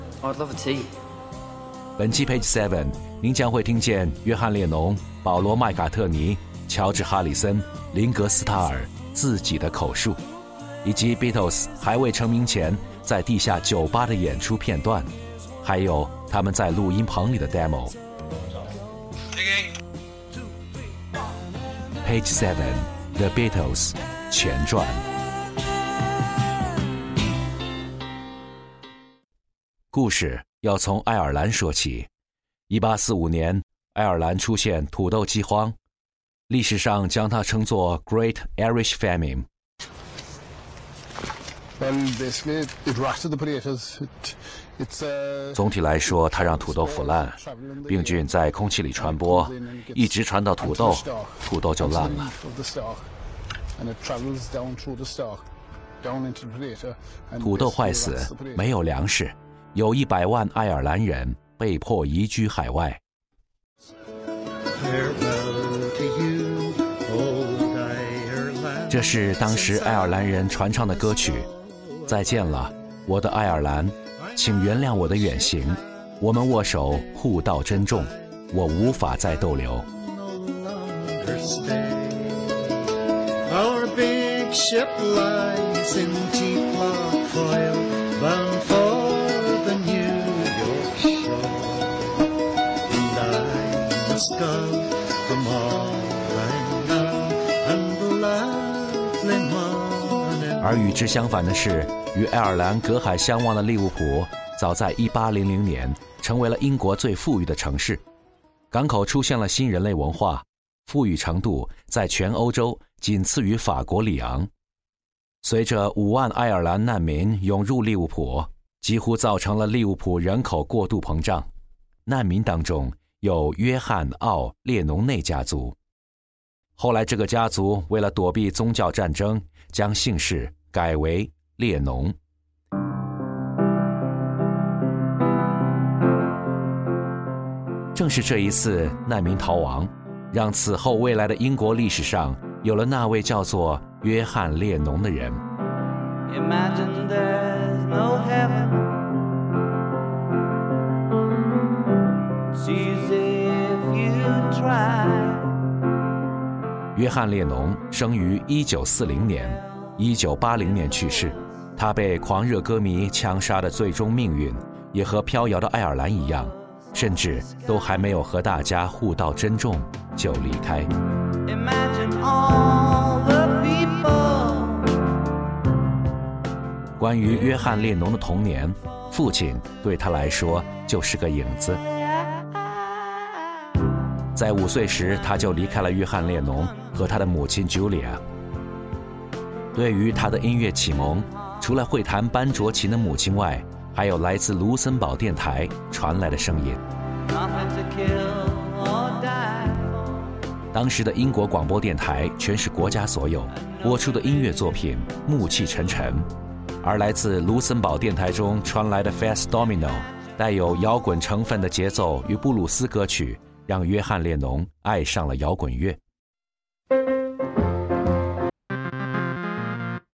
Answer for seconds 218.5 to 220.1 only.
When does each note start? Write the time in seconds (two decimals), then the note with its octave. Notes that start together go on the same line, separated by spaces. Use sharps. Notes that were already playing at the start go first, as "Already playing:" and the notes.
218.70 C3 G3
218.85 F3
218.92 C3
219.00 G3
219.14 F3 G#3
219.36 F3
219.43 G#3
219.57 A#2
219.80 F3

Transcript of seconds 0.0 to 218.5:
I'd love a tea. 本期 Page Seven，您将会听见约翰列侬、保罗麦卡特尼、乔治哈里森、林格斯塔尔自己的口述，以及 Beatles 还未成名前在地下酒吧的演出片段，还有他们在录音棚里的 demo。Page Seven The Beatles 前传。故事要从爱尔兰说起。一八四五年，爱尔兰出现土豆饥荒，历史上将它称作 Great Irish Famine。总体来说，它让土豆腐烂，病菌在空气里传播，一直传到土豆，土豆就烂了。土豆坏死，没有粮食。有一百万爱尔兰人被迫移居海外。这是当时爱尔兰人传唱的歌曲。再见了，我的爱尔兰，请原谅我的远行。我们握手，互道珍重。我无法再逗留。Our big ship lies in deep 而与之相反的是，与爱尔兰隔海相望的利物浦，早在1800年成为了英国最富裕的城市，港口出现了新人类文化，富裕程度在全欧洲仅次于法国里昂。随着五万爱尔兰难民涌入利物浦，几乎造成了利物浦人口过度膨胀。难民当中有约翰·奥·列农内家族。后来，这个家族为了躲避宗教战争，将姓氏改为列侬。正是这一次难民逃亡，让此后未来的英国历史上有了那位叫做约翰列侬的人。Imagine there's no heaven. It's easy if you try. 约翰列侬生于1940年，1980年去世。他被狂热歌迷枪杀的最终命运，也和飘摇的爱尔兰一样，甚至都还没有和大家互道珍重就离开。关于约翰列侬的童年，父亲对他来说就是个影子。在五岁时，他就离开了约翰列侬和他的母亲 Julia。对于他的音乐启蒙，除了会弹班卓琴的母亲外，还有来自卢森堡电台传来的声音。当时的英国广播电台全是国家所有，播出的音乐作品暮气沉沉，而来自卢森堡电台中传来的 Fast Domino 带有摇滚成分的节奏与布鲁斯歌曲，让约翰列侬爱上了摇滚乐。